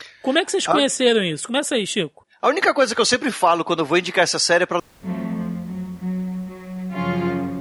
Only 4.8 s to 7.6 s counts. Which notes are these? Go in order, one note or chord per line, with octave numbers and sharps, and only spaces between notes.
F2 F3 F#3 A3
F3
F#3
F#3
F#3
F#2 C#3 F3 C#4 F4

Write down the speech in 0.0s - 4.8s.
Como é que vocês Ah. conheceram isso? Começa aí, Chico. A única coisa que eu sempre falo quando eu vou indicar essa série é pra